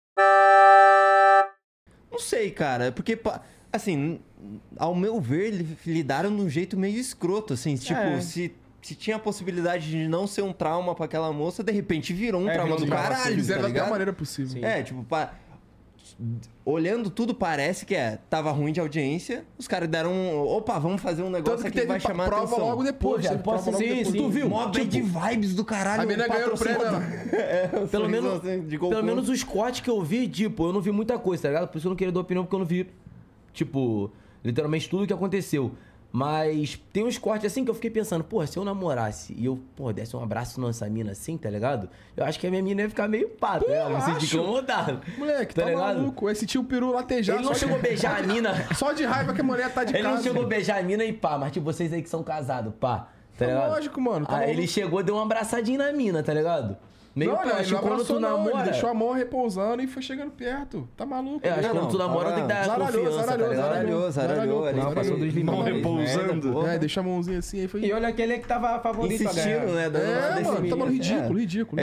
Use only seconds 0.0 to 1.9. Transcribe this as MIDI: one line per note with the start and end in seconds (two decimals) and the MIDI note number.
0.18 1.40 67
0.18 1.40 74
0.18 1.40 79
0.18 1.40 88